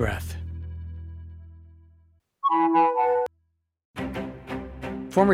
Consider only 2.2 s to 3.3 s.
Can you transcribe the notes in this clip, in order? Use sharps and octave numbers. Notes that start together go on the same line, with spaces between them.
C#6
E4 G#5 B5
B4 G#5 B5
B4 F#5 A5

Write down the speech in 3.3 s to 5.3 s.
Former